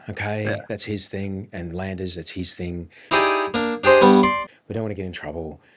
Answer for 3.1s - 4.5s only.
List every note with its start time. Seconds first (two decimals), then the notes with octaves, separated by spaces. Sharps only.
3.11 D#4 E4 G4 G#4 D5 D#5
3.54 A#3 D4
3.84 D4 G4 G#4 C5 D#5
4.02 G2 G3 B3
4.23 D5 C6